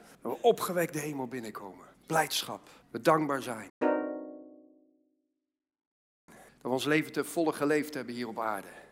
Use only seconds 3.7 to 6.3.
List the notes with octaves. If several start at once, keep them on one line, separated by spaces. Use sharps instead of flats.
C4 D4 D#4 F#4 A#4 B4